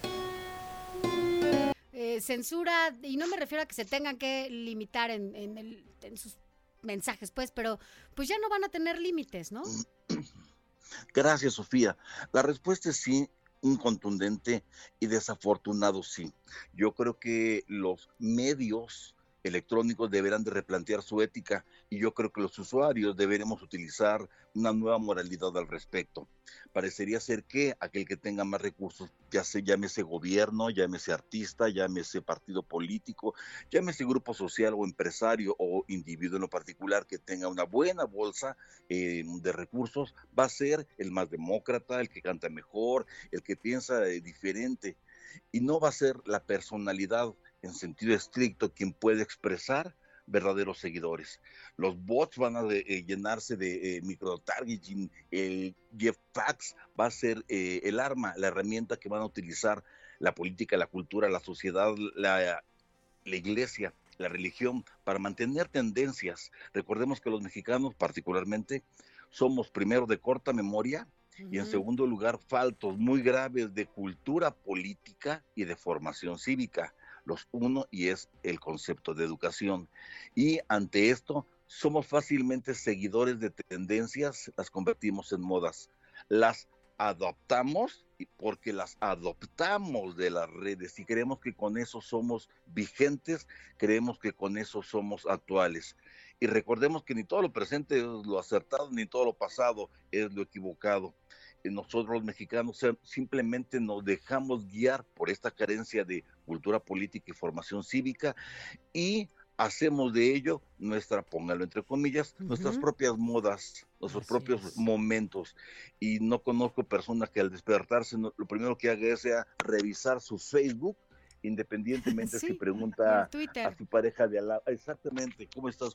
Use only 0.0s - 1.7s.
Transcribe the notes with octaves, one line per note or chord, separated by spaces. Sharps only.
F#4
F4
D4
C#4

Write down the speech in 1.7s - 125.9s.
eh, censura, y no me refiero a que se tengan que limitar en, en, en sus mensajes, pues, pero pues ya no van a tener límites, ¿no? Gracias, Sofía. La respuesta es sí, incontundente y desafortunado sí. Yo creo que los medios electrónicos deberán de replantear su ética y yo creo que los usuarios deberemos utilizar una nueva moralidad al respecto. Parecería ser que aquel que tenga más recursos, ya se llámese gobierno, llámese artista, llámese partido político, llámese grupo social o empresario o individuo en lo particular que tenga una buena bolsa eh, de recursos, va a ser el más demócrata, el que canta mejor, el que piensa eh, diferente y no va a ser la personalidad en sentido estricto quien puede expresar verdaderos seguidores. Los bots van a eh, llenarse de eh, micro-targeting, el Jeff Fax va a ser eh, el arma, la herramienta que van a utilizar la política, la cultura, la sociedad, la, la iglesia, la religión, para mantener tendencias. Recordemos que los mexicanos particularmente somos primero de corta memoria Y en segundo lugar, faltos muy graves de cultura política y de formación cívica. Los uno y es el concepto de educación. Y ante esto, somos fácilmente seguidores de tendencias, las convertimos en modas. Las adoptamos porque las adoptamos de las redes y creemos que con eso somos vigentes, creemos que con eso somos actuales. Y recordemos que ni todo lo presente es lo acertado, ni todo lo pasado es lo equivocado. Nosotros los mexicanos simplemente nos dejamos guiar por esta carencia de cultura política y formación cívica y hacemos de ello nuestra, póngalo entre comillas, nuestras propias modas, nuestros propios momentos. Y no conozco persona que al despertarse lo primero que haga sea revisar su Facebook, independientemente si pregunta a su pareja de al lado, exactamente, ¿cómo estás?